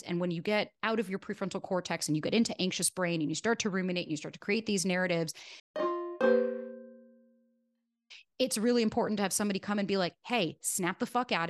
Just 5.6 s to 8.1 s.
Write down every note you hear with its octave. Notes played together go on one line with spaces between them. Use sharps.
F4 D#5
A#3 G4 B4 C5